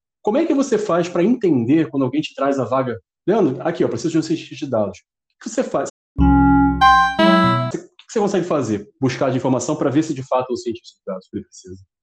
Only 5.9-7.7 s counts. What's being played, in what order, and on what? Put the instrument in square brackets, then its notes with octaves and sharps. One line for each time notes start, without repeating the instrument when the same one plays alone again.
[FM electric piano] C2 F3 [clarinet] C#4
[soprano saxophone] G5 [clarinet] C6
[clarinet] F#3 [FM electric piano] G#3 [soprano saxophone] E4
[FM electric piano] B2